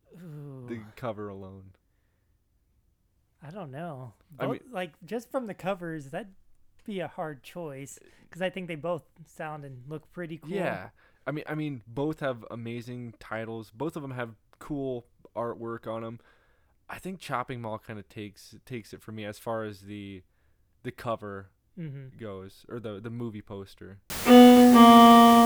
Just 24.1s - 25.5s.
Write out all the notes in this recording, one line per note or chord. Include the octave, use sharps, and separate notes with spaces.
B3
A#3